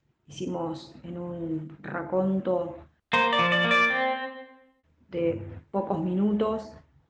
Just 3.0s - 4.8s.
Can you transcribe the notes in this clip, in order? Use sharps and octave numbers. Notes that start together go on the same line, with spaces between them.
A#3 C5
D5
F3
D5
A#3
D5
C4